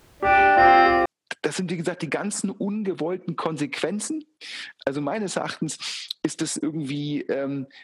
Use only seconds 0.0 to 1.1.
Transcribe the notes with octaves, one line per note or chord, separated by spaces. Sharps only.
D4 G4
C4 F4
G4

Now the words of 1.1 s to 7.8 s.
das sind, wie gesagt, die ganzen ungewollten Konsequenzen. Also meines Erachtens ist das irgendwie, ähm,